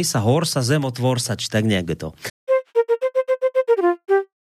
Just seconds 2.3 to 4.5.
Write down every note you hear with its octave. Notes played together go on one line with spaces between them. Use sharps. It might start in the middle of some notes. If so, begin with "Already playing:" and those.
C5
A#4
A#4
C5
C5
C5
C5
C5
A#4
G4
F4
G4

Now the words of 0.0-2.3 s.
sa hor sa zemotvor sa, či tak nejak to.